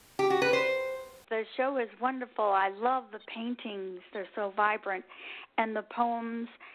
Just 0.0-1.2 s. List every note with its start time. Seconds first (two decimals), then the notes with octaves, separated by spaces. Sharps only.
0.19 G4
0.30 F#4
0.42 B4
0.53 C5